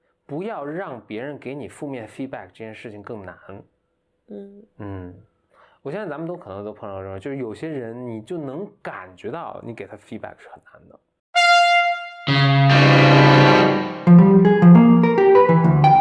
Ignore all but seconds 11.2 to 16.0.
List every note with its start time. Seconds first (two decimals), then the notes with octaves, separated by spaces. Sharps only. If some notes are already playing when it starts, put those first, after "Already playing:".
11.35 F5
12.28 C#3
12.70 G#1 B2 F3 G3 G#3
14.07 F3
14.19 G3
14.45 G#4
14.62 F3
14.75 A#3
15.03 A#4
15.18 G4
15.35 B4
15.49 E3
15.64 D2
15.84 G5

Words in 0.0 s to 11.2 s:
不要让别人给你负面 feedback 这件事情更难。嗯嗯，我相信咱们都可能都碰到这种，就是有些人你就能感觉到你给他 feedback 是很难的。